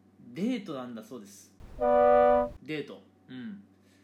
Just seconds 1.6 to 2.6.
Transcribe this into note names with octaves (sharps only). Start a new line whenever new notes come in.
B3 D5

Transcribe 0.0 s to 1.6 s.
デートなんだそうです。